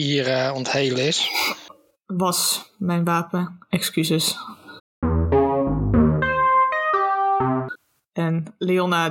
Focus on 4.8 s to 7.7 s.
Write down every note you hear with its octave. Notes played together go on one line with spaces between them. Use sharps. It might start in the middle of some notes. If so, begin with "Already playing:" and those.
E2
C#3
G#1
D#2
C5
D#5
G4
C3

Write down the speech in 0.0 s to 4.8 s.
hier eh onthelen is. Was mijn wapen. Excuses.